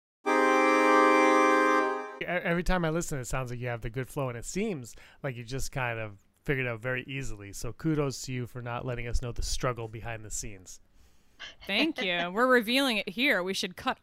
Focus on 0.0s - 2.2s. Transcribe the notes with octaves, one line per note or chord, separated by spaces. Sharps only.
C4 D#4 G4 G#4 G5 D6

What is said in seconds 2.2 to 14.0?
every time I listen, it sounds like you have the good flow, and it seems like you just kind of figured out very easily. So kudos to you for not letting us know the struggle behind the scenes. Thank you. We're revealing it here. We should cut